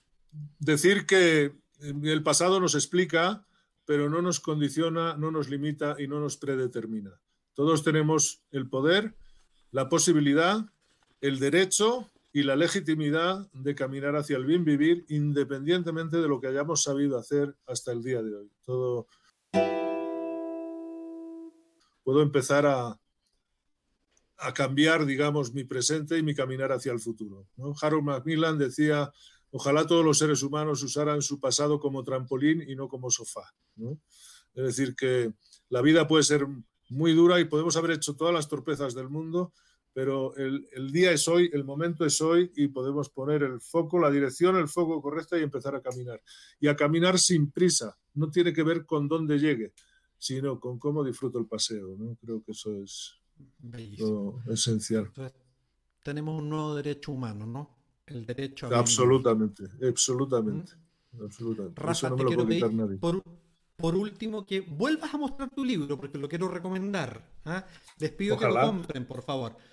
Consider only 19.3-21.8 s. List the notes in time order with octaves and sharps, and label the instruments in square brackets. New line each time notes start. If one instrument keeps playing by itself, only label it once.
[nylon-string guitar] E4 F4 G4 B4 E5